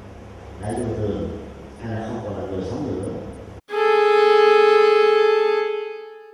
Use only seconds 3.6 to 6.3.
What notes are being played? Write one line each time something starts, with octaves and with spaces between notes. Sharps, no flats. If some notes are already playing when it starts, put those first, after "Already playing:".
G#4 A4